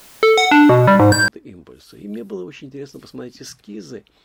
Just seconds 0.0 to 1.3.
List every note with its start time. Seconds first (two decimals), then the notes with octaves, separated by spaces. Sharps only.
0.23 A4
0.38 F#5
0.51 D4
0.69 B2
0.87 G3
1.00 G#2
1.12 G6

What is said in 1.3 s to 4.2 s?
импульсу. И мне было очень интересно посмотреть эскизы.